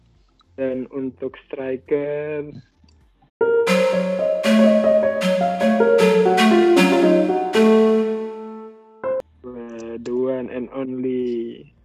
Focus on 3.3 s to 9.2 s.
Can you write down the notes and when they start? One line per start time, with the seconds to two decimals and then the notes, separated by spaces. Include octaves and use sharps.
3.41 A#4
3.67 F#3 C5
3.93 C#5
4.19 D#5
4.44 A3 C#5
4.59 C#5
4.64 D#5
4.84 D#5
5.03 C#5
5.22 F#3
5.41 F5
5.61 A3 C#5
5.80 A#4
5.99 F#3 A4
6.25 F#4
6.38 A3
6.51 F4
6.76 F#3 C#4
6.92 F4
7.03 D#4
7.29 F#4
7.54 A3 A4
9.04 C5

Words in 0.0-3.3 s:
dan untuk striker